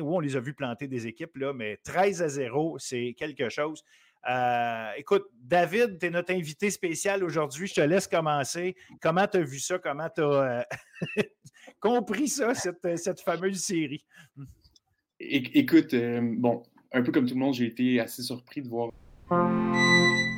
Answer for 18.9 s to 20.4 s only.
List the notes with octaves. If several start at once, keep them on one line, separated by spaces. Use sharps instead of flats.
C3 F3 A3
B6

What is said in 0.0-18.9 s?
où on les a vus planter des équipes, là, mais 13 à 0, c'est quelque chose. Euh, écoute, David, tu es notre invité spécial aujourd'hui. Je te laisse commencer. Comment tu as vu ça? Comment tu as euh, compris ça, cette, fameuse série? Écoute, euh, bon, un peu comme tout le monde, j'ai été assez surpris de voir